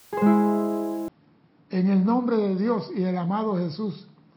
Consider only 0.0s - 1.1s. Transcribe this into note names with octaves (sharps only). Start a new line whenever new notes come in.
G#3 E4 G#4 C5